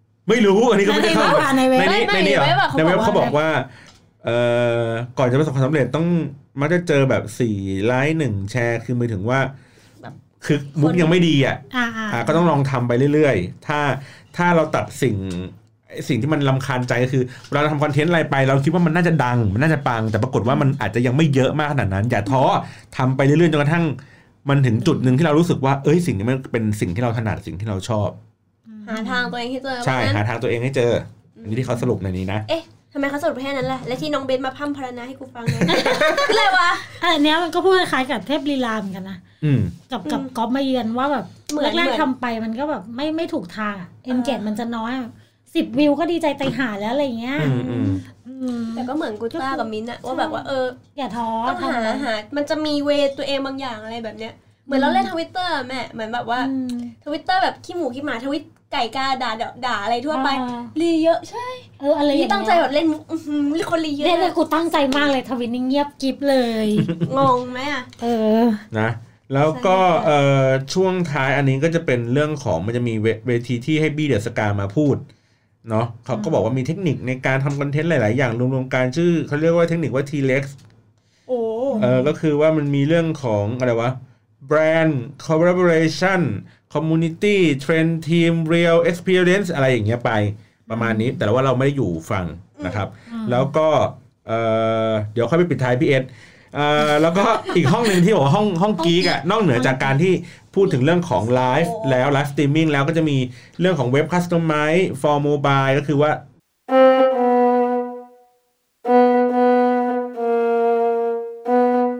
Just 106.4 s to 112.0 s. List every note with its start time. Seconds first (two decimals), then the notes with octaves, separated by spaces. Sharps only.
106.70 C4
107.13 B3
108.87 B3
109.31 B3
110.18 A#3
111.47 B3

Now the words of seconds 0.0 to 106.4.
ไม่รู้อันนี้ก็ไม่ได้เข้าในเว็บในเว็บในนี้ไม่ในนี้เหรอในเว็บอะเขาในเว็บบอกว่าเขาบอกว่าเอ่อก่อนจะประสบความสำเร็จต้องมักจะเจอแบบสี่ไลค์หนึ่งแชร์ คือหมายถึงว่าแบบคือมุกยังไม่ดีอะอ่าอ่าอะก็ต้องลองทำไปเรื่อยๆ ถ้าถ้าเราตัดสิ่งไอ้สิ่งที่มันลำคาญใจก็คือเวลาเราทำคอนเทนต์อะไรไป เราคิดว่ามันน่าจะดัง มันน่าจะปัง แต่ปรากฏว่ามันอาจจะยังไม่เยอะมากขนาดนั้น อย่าท้อทำไปเรื่อยๆจนกระทั่งมันถึงจุดหนึ่งที่เรารู้สึกว่า เอ้ยสิ่งนี้มันเป็นสิ่งที่เราถนัดสิ่งที่เราชอบหาทางตัวเองให้เจอใช่เพราะฉะหานั้นทางตัวเองให้เจออันนี้ที่เขาสรุปในนี้นะเอ๊ะทำไมเขาสรุปแค่นั้นล่ะ และที่น้องเบนมาพร่ำพรรณนาให้กูฟังเนี่ยอะไรวะอันเนี้ยมันก็พูดคล้ายๆกับเทพลีลาเหมือนกันนะอืมกับกับอืมก๊อฟมาเยือนว่าแบบเหมือนแรกเหมือนๆทำไปมันก็แบบไม่ไม่ถูกทางเอ็นเกจมันจะน้อยสิบวิวก็ดีใจไตหาแล้วอะไรเงี้ยอืมอืมอืมแต่ก็เหมือนกูต้ากับมิ้นท์อะว่าแบบว่าเออ อย่าท้อต้องหาทำหา มันจะมี way ตัวเองบางอย่างอะไรแบบเนี้ย เหมือนเราเล่นทวิตเตอร์แม่เหมือนแบบว่าอืมทวิตเตอร์แบบขี้หมูขี้หมาทวิต ไก่กาด่าด่าด่าอะไรทั่วไปอ่ารีเยอะใช่เอออะไรอย่างเงี้ยตั้งใจแบบเล่นมุกอื้อหือคนรีเยอะเนี่ยเลยกูตั้งใจมากเลยทวิตนี่เงียบกริบเลยงงไหมอะเออนะแล้วก็ใช่ค่ะเอ่อช่วงท้ายอันนี้ก็จะเป็นเรื่องของมันจะมีเวเวทีที่ให้บี้เดอะสกามาพูด เนาะเขาก็บอกว่ามีเทคนิคในการทำคอนเทนต์หลาย ๆ อย่างรวมๆการชื่อเขาเรียกว่าเทคนิคว่า T-Rex โอ้เออก็คือว่ามันมีเรื่องของอะไรวะ brand collaboration community trend team real experience อะไรอย่างเงี้ยไป ประมาณนี้ แต่ว่าเราไม่ได้อยู่ฟังนะครับแล้วก็เอ่อเดี๋ยวค่อยไปปิดท้ายพี่เอสเอ่อแล้วก็ อีกห้องหนึ่งที่บอกว่าห้องห้อง geek อะนอกเหนือจากการที่ พูดถึงเรื่องของไลฟ์แล้วไลฟ์สตรีมมิ่งแล้วก็จะมี เรื่องของเว็บคัสตอมไม z e for mobile ก็คือว่า